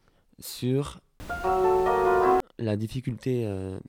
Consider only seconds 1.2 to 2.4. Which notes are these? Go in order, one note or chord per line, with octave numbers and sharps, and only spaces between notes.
F5
F#3 E6
A4
A3 A#3 D#5
F4 B4
B3 C4 E4 F#4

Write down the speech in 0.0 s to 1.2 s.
sur